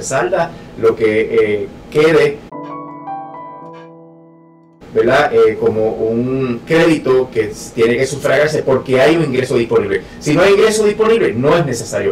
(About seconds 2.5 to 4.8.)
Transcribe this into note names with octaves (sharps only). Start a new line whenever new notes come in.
G1 G2 E3 B5
C#6
B5
G5
B5
E3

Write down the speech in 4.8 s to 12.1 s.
¿verdad? Eh, como un crédito que tiene que sufragarse porque hay un ingreso disponible. Si no hay ingreso disponible, no es necesario